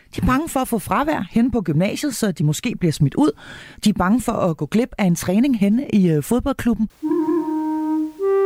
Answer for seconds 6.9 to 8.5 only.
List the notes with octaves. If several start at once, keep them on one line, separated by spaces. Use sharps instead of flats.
D#4
F4
D#4
F4
D#4
G4